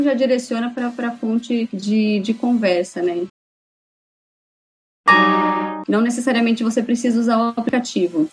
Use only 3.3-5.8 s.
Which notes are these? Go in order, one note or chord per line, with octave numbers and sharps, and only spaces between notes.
F#3 G3 D#4 G#5 A#5 D6